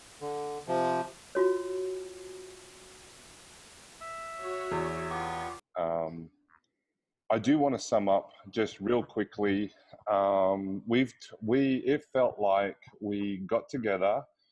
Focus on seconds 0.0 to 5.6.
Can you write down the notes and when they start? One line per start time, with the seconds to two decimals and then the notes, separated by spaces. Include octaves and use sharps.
0.21 D3
0.68 C3 F3
1.35 F4 F#4 C#5
4.01 E5
4.39 F#4 C#5
4.71 E2
5.10 B3 F4 G4 C#6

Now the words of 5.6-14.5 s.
Um, I do want to sum up just real quickly. Um, we've we it felt like we got together